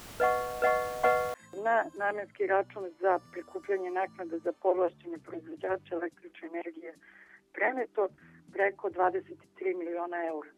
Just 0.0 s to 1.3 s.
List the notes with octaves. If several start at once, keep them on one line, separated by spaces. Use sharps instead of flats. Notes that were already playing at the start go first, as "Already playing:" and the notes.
B4 D#5 F#5 C#6
B4 D#5 F#5 C#6
B4 D#5 F#5 C#6